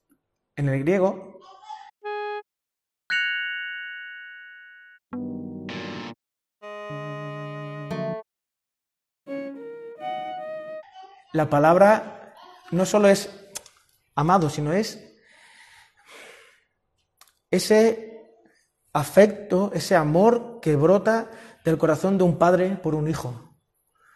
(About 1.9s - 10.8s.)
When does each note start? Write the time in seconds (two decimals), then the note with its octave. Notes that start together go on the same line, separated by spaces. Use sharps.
2.04 G#4
3.10 F#6 G#6 A#6 C#7 F7 F#7
5.13 G2 D#3 F#3 B3
5.70 A#2 D3
6.63 G#3
6.90 D3
7.91 F3 F#3 A3 A#3
9.28 C#4 C#5
9.57 A#4
9.98 D#5 F#5
10.38 D#5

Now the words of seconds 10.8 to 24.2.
la palabra no solo es amado, sino es ese afecto, ese amor que brota del corazón de un padre por un hijo,